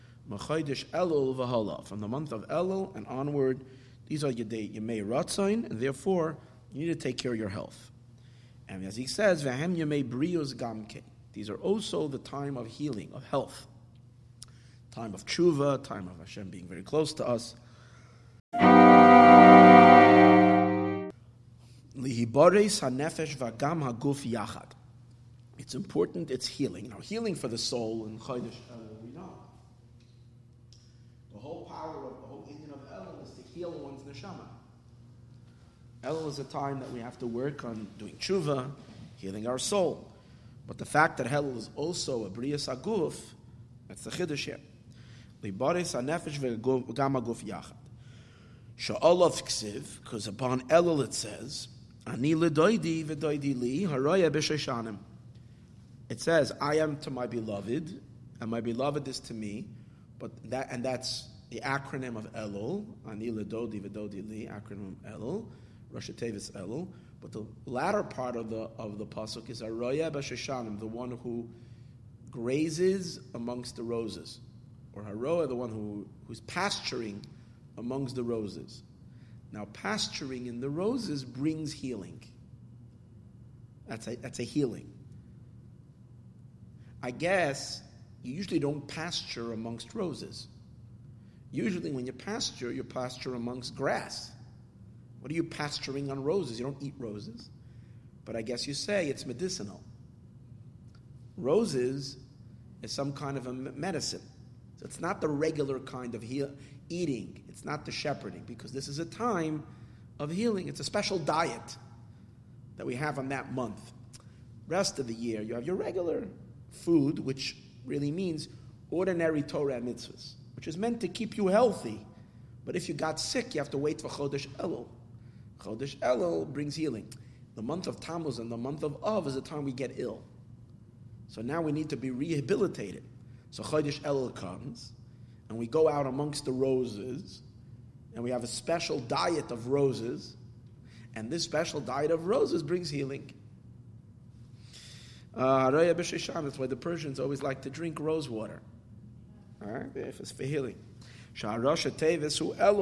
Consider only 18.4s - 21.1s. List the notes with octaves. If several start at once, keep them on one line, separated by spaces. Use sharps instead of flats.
G#2 F#3 B3 D#4 G4 F5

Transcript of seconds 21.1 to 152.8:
Vagam haguf yachad. It's important, it's healing. Now, healing for the soul in Chodesh Elul, we know. The whole power of the whole inyan of Elul is to heal one's neshama. Elul is a time that we have to work on doing tshuva, healing our soul. But the fact that Elul is also a Brias Aguf that's the chiddush here. Libaris hanefesh v'gam yachad. Sha'olav ksiv, because upon Elul it says, Ani ledoidi v'doidi li b'sheshanim. It says, I am to my beloved, and my beloved is to me. But that and that's the acronym of Elul. Ani ledodi v'dodi li, acronym Elul. Rosh Tevis Elul. But the latter part of the of the pasuk is Aroya b'sheshanim, the one who grazes amongst the roses, or Haroah, the one who, who's pasturing amongst the roses. Now, pasturing in the roses brings healing. That's a, that's a healing. I guess you usually don't pasture amongst roses. Usually, when you pasture, you pasture amongst grass. What are you pasturing on roses? You don't eat roses. But I guess you say it's medicinal. Roses is some kind of a medicine. So it's not the regular kind of heal- eating. It's not the shepherding because this is a time of healing. It's a special diet that we have on that month. Rest of the year, you have your regular food, which really means ordinary Torah mitzvahs, which is meant to keep you healthy. But if you got sick, you have to wait for Chodesh Elul. Chodesh Elul brings healing. The month of Tammuz and the month of Av is the time we get ill. So now we need to be rehabilitated. So Chodesh Elul comes, and we go out amongst the roses, and we have a special diet of roses, and this special diet of roses brings healing. Uh, that's why the Persians always like to drink rose water. All right, if it's for healing. As it